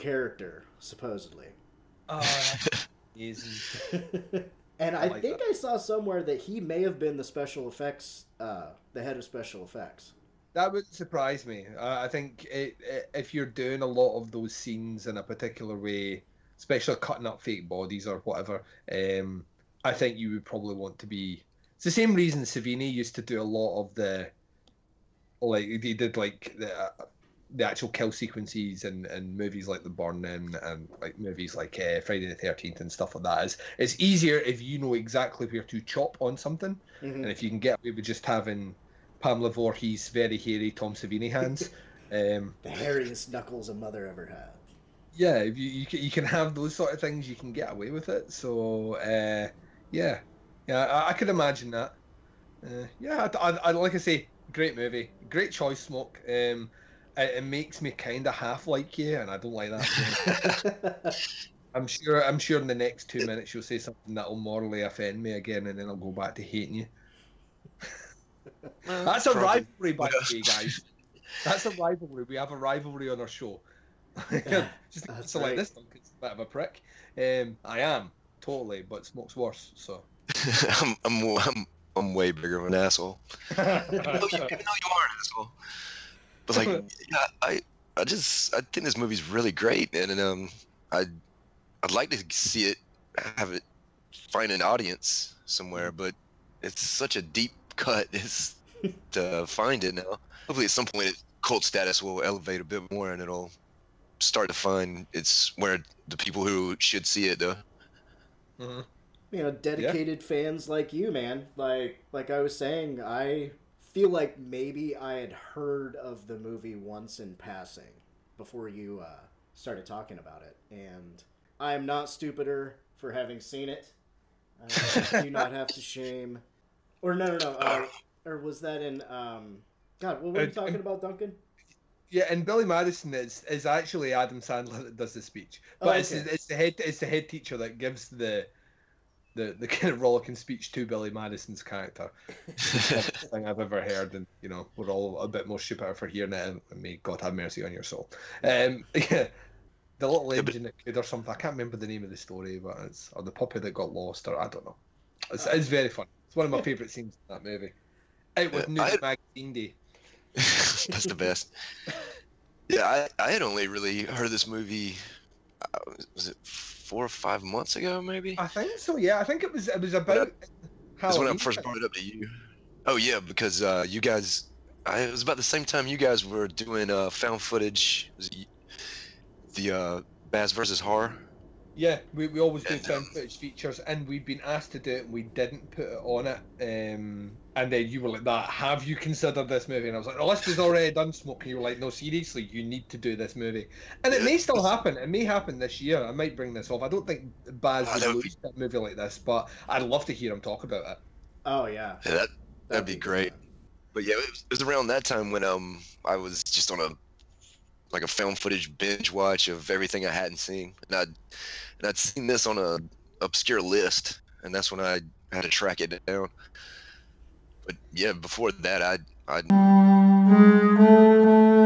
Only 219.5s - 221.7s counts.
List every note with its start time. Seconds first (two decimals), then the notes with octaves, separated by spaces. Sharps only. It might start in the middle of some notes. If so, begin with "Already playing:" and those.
Already playing: G3
220.29 G#3
220.79 A3
221.28 A3